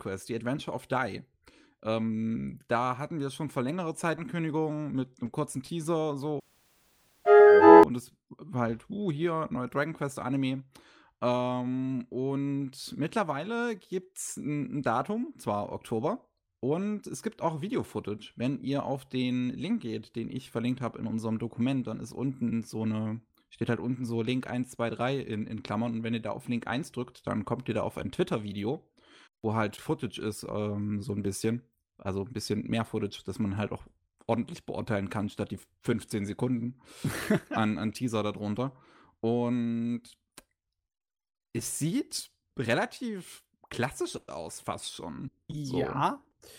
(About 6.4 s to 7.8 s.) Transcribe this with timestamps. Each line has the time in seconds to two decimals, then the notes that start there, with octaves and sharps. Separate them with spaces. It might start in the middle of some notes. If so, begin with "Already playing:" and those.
7.27 G#4 D#5 F5
7.47 G2 G6
7.61 G2 E4 G#4 A5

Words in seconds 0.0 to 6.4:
Quest, The Adventure of Die. Ähm, da hatten wir schon vor längerer Zeit eine Kündigung mit einem kurzen Teaser so